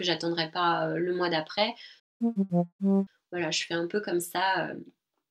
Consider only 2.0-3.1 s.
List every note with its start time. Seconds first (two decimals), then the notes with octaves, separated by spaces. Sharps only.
2.21 A#3
2.36 G3
2.51 F3
2.81 G3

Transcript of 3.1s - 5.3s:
Voilà, je fais un peu comme ça.